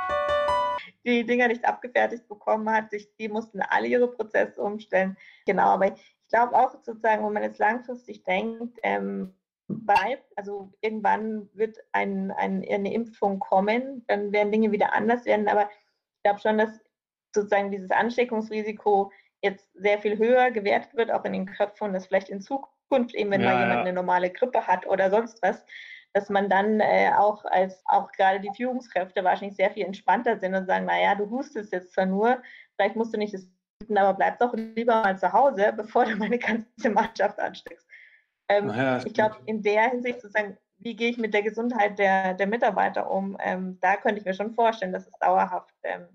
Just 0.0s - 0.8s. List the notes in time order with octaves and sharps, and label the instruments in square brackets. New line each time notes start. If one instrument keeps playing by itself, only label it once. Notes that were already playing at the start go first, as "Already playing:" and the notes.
Already playing: [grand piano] F#5 [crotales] C#6 F#6 B6
[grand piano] D5
D5
B5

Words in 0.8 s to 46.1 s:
die Dinger nicht abgefertigt bekommen hat. Die mussten alle ihre Prozesse umstellen. Genau, aber glaube auch sozusagen, wenn man jetzt langfristig denkt, ähm, bleibt, also irgendwann wird ein, ein, eine Impfung kommen, dann werden Dinge wieder anders werden, aber ich glaube schon, dass sozusagen dieses Ansteckungsrisiko jetzt sehr viel höher gewertet wird, auch in den Köpfen dass vielleicht in Zukunft eben, wenn ja, mal jemand ja. eine normale Grippe hat oder sonst was, dass man dann äh, auch als auch gerade die Führungskräfte wahrscheinlich sehr viel entspannter sind und sagen, naja, du hustest jetzt zwar nur, vielleicht musst du nicht das aber bleib doch lieber mal zu Hause, bevor du meine ganze Mannschaft ansteckst. Ähm, ja, ich glaube, in der Hinsicht zu sagen, wie gehe ich mit der Gesundheit der, der Mitarbeiter um, ähm, da könnte ich mir schon vorstellen, dass es dauerhaft ähm,